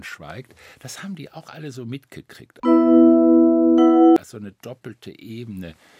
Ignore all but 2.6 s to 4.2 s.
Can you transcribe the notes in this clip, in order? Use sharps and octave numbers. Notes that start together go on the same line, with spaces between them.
B3 E4 B4 E5
E4 B4 F#5